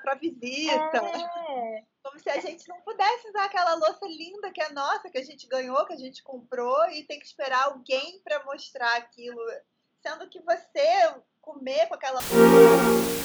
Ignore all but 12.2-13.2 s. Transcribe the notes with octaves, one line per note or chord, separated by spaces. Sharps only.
F3 A#3 C#4 G4 A#4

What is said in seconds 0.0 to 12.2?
para visita. É. Como se a gente não pudesse usar aquela louça linda que é nossa, que a gente ganhou, que a gente comprou, e tem que esperar alguém para mostrar aquilo. Sendo que você comer com aquela